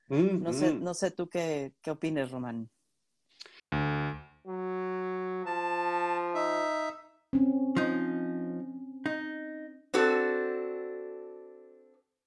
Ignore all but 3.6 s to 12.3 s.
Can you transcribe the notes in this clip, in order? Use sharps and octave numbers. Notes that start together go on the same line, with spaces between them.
D2
F#3
F3 A5
D#4 E5
C4 C#4
F3 D#4
D#4
C4 D4 F#4 A4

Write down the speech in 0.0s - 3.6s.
mm, No sé, mm. no sé tú qué, qué opines, Román.